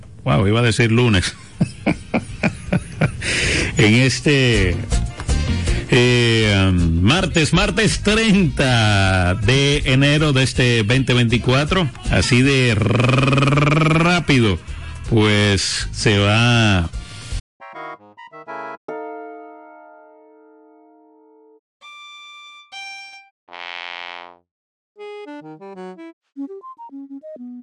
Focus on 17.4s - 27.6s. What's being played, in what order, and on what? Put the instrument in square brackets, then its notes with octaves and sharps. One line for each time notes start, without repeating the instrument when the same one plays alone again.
[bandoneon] C#5 E5 G5 A#5 C6
D#3 E4 F#4 D#5 F5 C#6
G#2
A#5 B5
D#3 E5
C#3 A3 E4 A#4 E5 G#5
[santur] D#4 A4 F5
[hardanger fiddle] D6
G5
[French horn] F2
[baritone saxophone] G#4
D4
D#3
G3
F#3
E4
[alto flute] C#4
G4
C6
A#5
C#4
C#4
D#5
B3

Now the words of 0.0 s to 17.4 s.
wow, iba a decir lunes. en este eh, um, martes, martes 30 de enero de este 2024. Así de rápido, pues se va